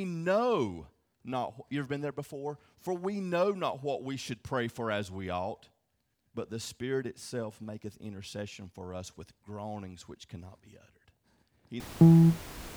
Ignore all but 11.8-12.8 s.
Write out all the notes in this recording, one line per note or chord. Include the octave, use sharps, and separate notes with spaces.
E3